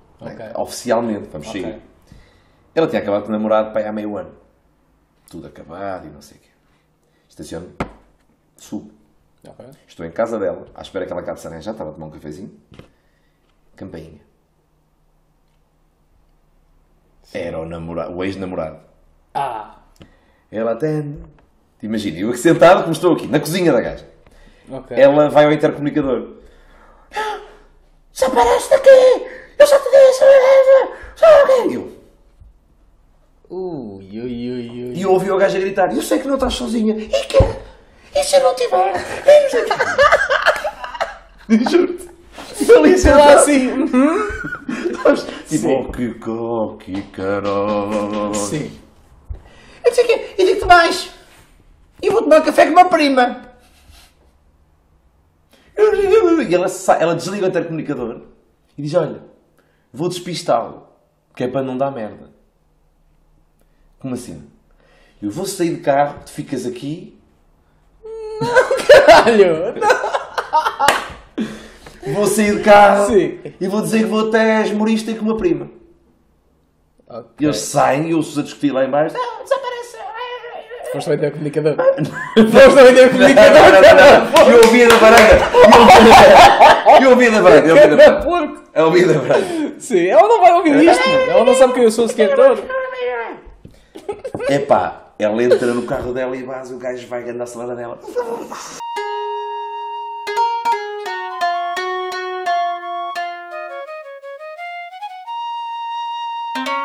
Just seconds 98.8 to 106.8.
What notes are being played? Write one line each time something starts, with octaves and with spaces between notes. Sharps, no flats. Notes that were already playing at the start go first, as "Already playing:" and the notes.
Already playing: A#5
G#4
G#4
A#4
A#4
G#4
F#4 A#5
C6
F4
C#6
F#4
F#4
F4 C#6
C#6
F4 F5
D#5
C#5
D#5
C#5
C#5
D#5
F5
F#5
G#5
F#5
A#5
C4
C#4 A#5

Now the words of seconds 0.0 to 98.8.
é? Ok. Oficialmente, vamos Ok. sair. Ela tinha acabado de namorado pai há meio ano. Tudo acabado e não sei o quê. Estaciono, subo. Ok. Estou em casa dela, à espera que ela acabe de se arranjar, estava a tomar um cafezinho. Campainha. Era o, namorado, o ex-namorado. Ah. Ela atende. Imagina, eu aqui sentado, como estou aqui, na cozinha da gaja. Ok. Ela vai ao intercomunicador. Já paraste aqui! Eu já te disse! Já aqui! Eu, Ui, ui, ui, ui. e eu ouvi o gajo a gritar: Eu sei que não estás sozinha. E que? E se eu não tiver? Juro-te. E ali Sei lá assim. uhum. Tipo, oh que co, que caralho. Sim. Eu sei o quê. E digo-te mais. E vou tomar café com uma prima. E ela, ela desliga o intercomunicador e diz: Olha, vou despistá-lo, que é para não dar merda. Como assim? Eu vou sair de carro, tu ficas aqui, Caralho. vou sair de carro Sim. e vou dizer que vou até as Morista com uma prima. Ok. E eles saem e eu os a discutir lá em baixo. Não, desaparece. Foste ao intercomunicador. Foste ao intercomunicador. Eu ouvia da varanda. Eu ouvia da varanda. Eu ouvia da. Porco. Eu ouvia da varanda. Sim, ela não vai ouvir isto. mano. Ela não sabe quem eu sou sequer todo. Epá, ela entra no carro dela e vaza, o gajo vai andar acelerada dela.